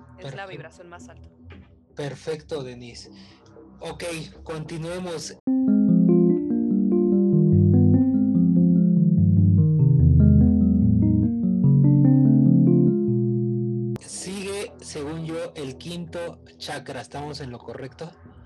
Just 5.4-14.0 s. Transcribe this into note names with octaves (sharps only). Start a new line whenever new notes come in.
C4
G#3
F3
F4
D4
A#3
G3
F4
G3
D#3
G2
B3
C4
G#3
F3
F3
G#3
D#3
G2
G2
D#3
C3
E2
G#3
B3
F#3
A2
D#4
A#3
F#3
C#3
D4
C4
A3
F3
F4
G#3
B2